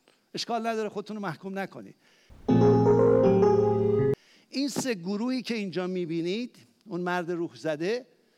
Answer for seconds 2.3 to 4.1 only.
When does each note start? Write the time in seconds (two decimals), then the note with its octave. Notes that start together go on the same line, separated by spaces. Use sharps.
2.48 A#2 F3 A3 C4 G#4
2.61 G#4
2.73 G#4
2.86 A#4
2.99 C5
3.23 A2 F#3 A3 G4
3.42 G#4
3.99 C3